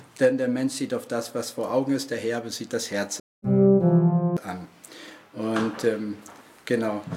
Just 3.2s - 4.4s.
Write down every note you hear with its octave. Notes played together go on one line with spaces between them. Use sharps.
C3 G3
E3 F3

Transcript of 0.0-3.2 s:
denn der Mensch sieht auf das, was vor Augen ist, der Herr sieht das Herz